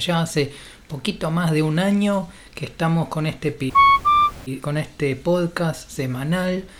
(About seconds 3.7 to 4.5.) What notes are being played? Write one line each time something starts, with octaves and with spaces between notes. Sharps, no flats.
C#6
D6